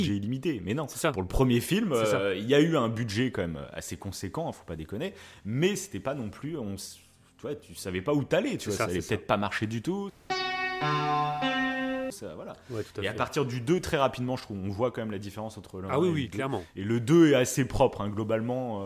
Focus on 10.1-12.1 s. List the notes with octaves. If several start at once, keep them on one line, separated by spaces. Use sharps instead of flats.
F#4
D3
C4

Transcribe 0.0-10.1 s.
budget illimité. Mais non, ça. pour le premier film, euh, il y a eu un budget quand même assez conséquent, hein, faut pas déconner. Mais c'était pas non plus. On, tu vois, tu savais pas où t'allais, tu vois, ça, ça allait peut-être pas marcher du tout.